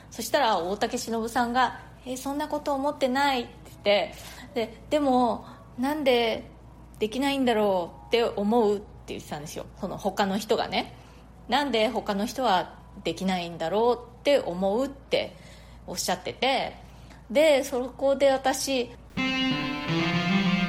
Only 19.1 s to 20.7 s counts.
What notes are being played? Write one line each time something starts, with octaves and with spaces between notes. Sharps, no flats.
C4
D3
E3
F3
F3
G3
F3